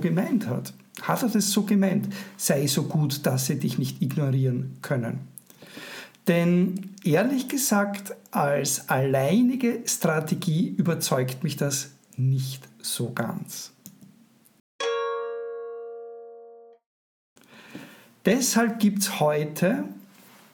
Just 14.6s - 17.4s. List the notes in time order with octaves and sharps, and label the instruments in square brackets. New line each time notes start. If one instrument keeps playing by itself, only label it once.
[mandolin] A#3 C#5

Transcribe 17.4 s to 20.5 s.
Deshalb gibt es heute